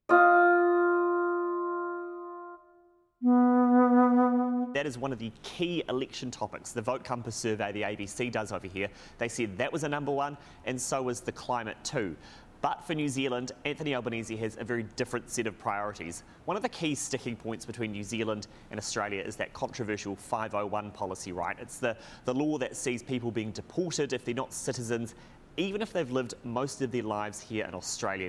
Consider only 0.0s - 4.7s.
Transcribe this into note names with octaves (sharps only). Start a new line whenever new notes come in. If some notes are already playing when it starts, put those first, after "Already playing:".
F4 D#5
B3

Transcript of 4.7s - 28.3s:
that is one of the key election topics. The Vote Compass survey the ABC does over here, they said that was a number one, and so was the climate too. But for New Zealand, Anthony Albanese has a very different set of priorities. One of the key sticking points between New Zealand and Australia is that controversial 501 policy, right? It's the, the law that sees people being deported if they're not citizens even if they've lived most of their lives here in Australia.